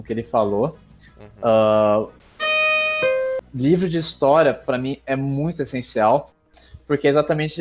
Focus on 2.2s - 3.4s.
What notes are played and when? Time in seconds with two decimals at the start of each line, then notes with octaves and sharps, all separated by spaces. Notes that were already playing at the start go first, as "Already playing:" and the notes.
2.40 D#5
3.02 C5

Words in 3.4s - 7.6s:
livro de história, pra mim, é muito essencial, porque é exatamente